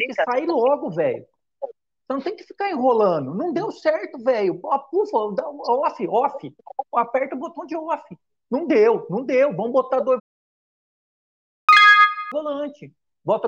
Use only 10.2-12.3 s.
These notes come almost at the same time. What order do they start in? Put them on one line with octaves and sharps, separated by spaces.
D#6 C7 G#6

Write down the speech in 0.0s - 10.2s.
que sair logo, velho. Você não tem que ficar enrolando. Não deu certo, velho. Pufa, off, off. Aperta o botão de off. Não deu, não deu. Vamos botar dois